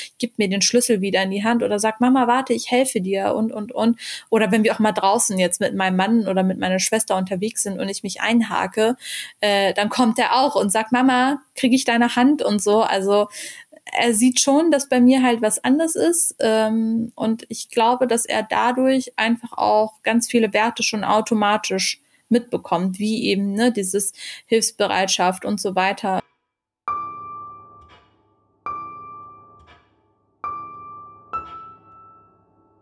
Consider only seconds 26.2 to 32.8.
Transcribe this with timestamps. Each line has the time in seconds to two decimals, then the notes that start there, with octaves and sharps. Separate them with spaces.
26.88 D6
28.66 D6
30.44 D6
31.33 E6